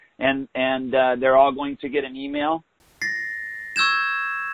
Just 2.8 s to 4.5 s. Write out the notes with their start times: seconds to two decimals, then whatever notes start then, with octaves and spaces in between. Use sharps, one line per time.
3.02 A6 A#6 C7
3.76 C#6 E6 G6 G#6 E7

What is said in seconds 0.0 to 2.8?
and and uh, they're all going to get an email,